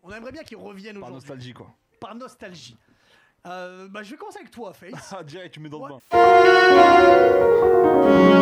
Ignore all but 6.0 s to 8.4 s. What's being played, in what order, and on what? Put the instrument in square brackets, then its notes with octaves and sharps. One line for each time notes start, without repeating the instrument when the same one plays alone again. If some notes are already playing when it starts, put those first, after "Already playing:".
[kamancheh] F4 [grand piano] A#4
[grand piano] F#4
[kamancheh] F#4
[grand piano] C#4
[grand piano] D#4 [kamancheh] F4
[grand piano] F#4
C#5
B4
A#4
C#5
A#4
G#4
F#4
F4
D#4
C#4
[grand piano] G#3 [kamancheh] C#4
[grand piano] F#3
G#3